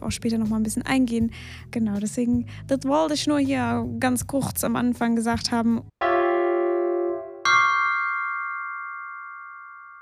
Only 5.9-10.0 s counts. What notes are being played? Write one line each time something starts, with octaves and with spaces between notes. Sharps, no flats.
F4 G4 C#5 E5
C#6 D6 F6 G6 C7